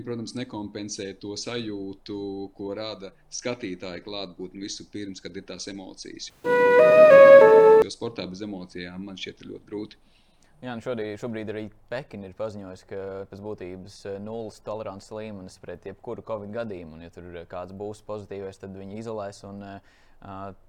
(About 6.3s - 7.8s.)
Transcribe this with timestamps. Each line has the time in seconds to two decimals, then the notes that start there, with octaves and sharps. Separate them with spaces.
6.47 B4
6.79 D#5
7.11 C#5
7.42 A4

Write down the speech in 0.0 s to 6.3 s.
protams, nekompensē to sajūtu, ko rada skatītāja klātbūtne visu pirms, kad ir tās emocijas.